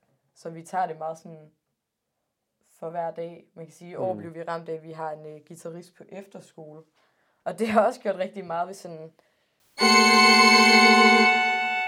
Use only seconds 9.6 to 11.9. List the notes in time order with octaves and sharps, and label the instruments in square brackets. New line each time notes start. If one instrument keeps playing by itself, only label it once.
[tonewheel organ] A3 A#3 G4 [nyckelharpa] F#5 A5 [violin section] C6 C#7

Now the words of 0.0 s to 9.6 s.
Så vi tager det meget sådan for hver dag. Man kan sige, at år Mm. blev vi ramt af, at vi har en uh, guitarist på efterskole. Og det har også gjort rigtig meget ved sådan,